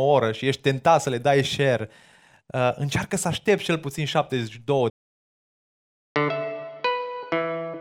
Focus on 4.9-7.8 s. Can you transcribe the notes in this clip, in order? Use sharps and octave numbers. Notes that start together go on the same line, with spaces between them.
D3
E5
B4
E3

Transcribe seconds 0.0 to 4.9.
oră și ești tentat să le dai share, uh, încearcă să aștepți cel puțin 72